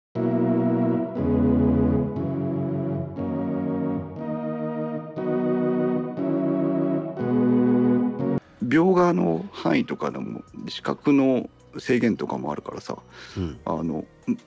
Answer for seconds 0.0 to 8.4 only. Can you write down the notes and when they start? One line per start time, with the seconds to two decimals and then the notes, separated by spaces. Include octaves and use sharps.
0.15 B2 F#3 A#3 E4
1.15 E2 C#3 G#3 B3
2.16 F#2 C#3 E3
3.16 F#2 D#3 A#3 C#4
4.16 D#3 A#3 D#4
5.16 D#3 F#3 B3 D#4 F#4
6.17 D#3 F#3 C#4 E4
7.17 B2 G#3 B3 F#4
8.19 C#3 F#3 A#3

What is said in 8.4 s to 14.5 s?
描画の範囲とかでも視覚の制限とかもあるからさうんあのん